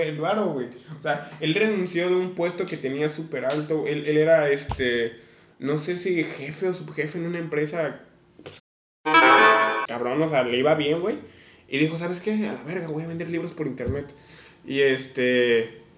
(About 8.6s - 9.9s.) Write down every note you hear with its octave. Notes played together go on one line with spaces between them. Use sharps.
D#3
E4
C3
C#3
A3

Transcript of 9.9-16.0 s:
cabrón, o sea, le iba bien, güey. Y dijo, ¿sabes qué? A la verga, voy a vender libros por internet. Y este,